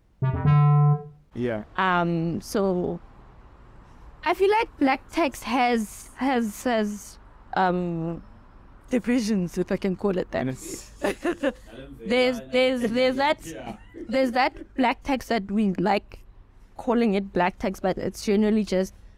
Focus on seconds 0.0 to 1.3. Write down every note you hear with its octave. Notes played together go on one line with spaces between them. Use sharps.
C3
F2
D3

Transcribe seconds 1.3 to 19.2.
Yeah. Um, so I feel like black tax has has has um divisions, if I can call it that. There's there's there's that there's that black tax that we like calling it black tax, but it's generally just